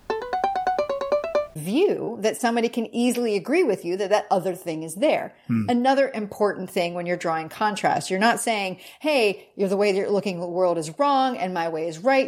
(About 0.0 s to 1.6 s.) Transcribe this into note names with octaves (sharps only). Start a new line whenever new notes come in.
A4
B4
F#5
G5
F#5
F#5
D5
C#5
C#5
D5
E5
D5